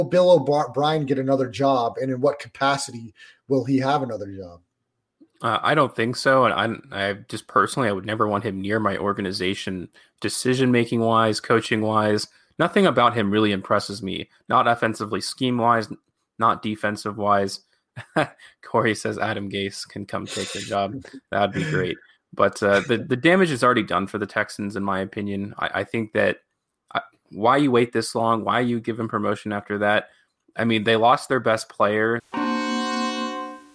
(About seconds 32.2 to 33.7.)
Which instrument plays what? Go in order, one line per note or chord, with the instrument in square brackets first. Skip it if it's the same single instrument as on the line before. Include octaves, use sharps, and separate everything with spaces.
[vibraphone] A#3 C4 [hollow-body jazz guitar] D4 A#5 [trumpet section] F#4 [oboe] C5